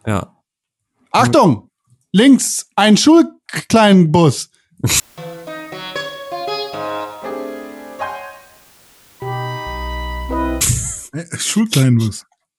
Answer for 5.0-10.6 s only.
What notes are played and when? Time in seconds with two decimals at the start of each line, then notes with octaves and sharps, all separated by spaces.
5.18 E3
5.47 D#4
5.72 F#3
5.96 C#5
6.32 F4
6.47 G#4
6.73 G#2
7.22 G3 A3 C4 D4 G#4
7.99 C#5 D#5 F#5 G#5 C6 G6
9.22 B2 D#4 G4 B5
9.66 B1
10.29 B1 C4 E4 B4 D#5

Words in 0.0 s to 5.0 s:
Ja. Achtung! Links ein Schulkleinbus.